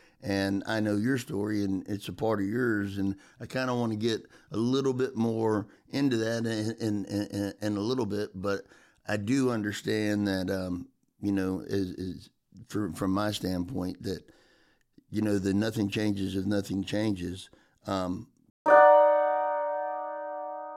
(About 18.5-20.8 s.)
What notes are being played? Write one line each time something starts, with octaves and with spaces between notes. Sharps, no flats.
D#4 D5 F#5